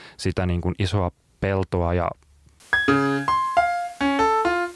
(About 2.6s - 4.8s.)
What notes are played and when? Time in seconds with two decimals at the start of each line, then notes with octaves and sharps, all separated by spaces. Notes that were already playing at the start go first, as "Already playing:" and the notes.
2.73 G#6
2.88 C#3
3.28 C6
3.57 F5
4.01 C#4
4.19 A4
4.45 F4